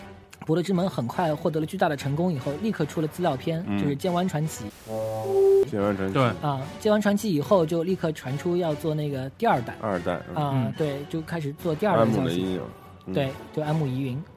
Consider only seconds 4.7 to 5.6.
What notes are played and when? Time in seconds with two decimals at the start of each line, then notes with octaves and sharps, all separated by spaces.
4.88 A2
5.25 G4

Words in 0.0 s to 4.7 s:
博德之门很快获得了巨大的成功，以后立刻出了资料片，嗯。就是《剑湾传奇》。